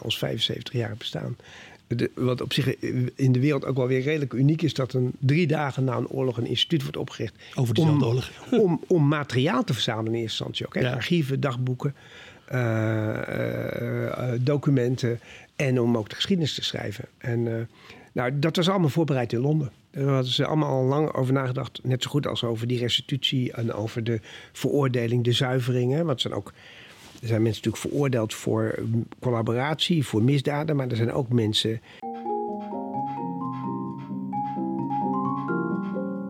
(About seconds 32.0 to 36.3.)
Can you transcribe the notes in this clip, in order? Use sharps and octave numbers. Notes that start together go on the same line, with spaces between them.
A#3 G5
F4 G#4 G#5
G#3
C4 G4 C#5 F5 A#5
C#3 G#5
F3 C4 F4 A#4 A#5
C3 C6
G3 C#4 E4 G4 A#5
C#3
G3 C4
C#3 G#5
G3 C4 E4
C#3 A#5
G#5
G3 C4 G4 A#5
C6
C#3 C#6
F3 A#3 E4 G4 F6
G3
C#4 G4 C5